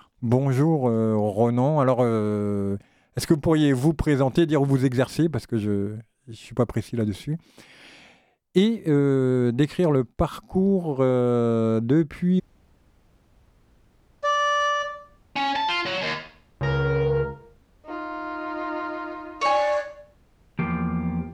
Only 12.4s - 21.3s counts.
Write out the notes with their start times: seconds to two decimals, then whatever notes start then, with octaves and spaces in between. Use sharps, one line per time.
14.24 D5
15.36 C#4
15.56 A5
15.68 F4
15.86 F#3
16.02 D#2
16.61 C#2 A#4
17.85 D#4 F4
19.41 C#5 D5 G#5
20.59 E2 F3 A#3 G4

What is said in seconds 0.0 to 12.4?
Bonjour euh, Ronan. Alors, euh, est-ce que vous pourriez vous présenter, dire où vous exercez, parce que je ne suis pas précis là-dessus, et euh, décrire le parcours depuis